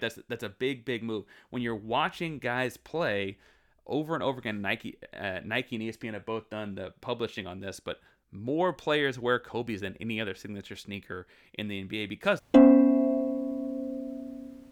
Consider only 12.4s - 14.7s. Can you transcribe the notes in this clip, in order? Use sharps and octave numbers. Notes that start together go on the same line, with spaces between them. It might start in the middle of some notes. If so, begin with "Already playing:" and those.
B3 C#4 C5 E5